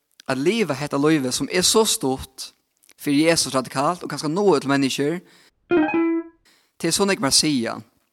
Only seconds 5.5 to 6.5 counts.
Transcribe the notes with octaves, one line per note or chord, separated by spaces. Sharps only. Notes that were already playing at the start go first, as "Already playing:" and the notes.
F4
D#4
G5
G#5
E4